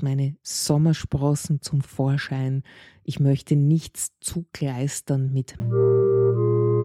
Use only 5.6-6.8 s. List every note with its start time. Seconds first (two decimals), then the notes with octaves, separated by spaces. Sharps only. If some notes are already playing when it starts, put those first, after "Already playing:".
Already playing: A#2 G3
5.72 G4 A#4
6.04 A#2 G3
6.35 F4 G#4